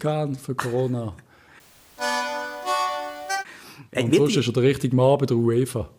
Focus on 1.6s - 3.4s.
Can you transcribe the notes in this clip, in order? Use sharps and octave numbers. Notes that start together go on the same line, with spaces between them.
B3 D4
D4 F#4
G4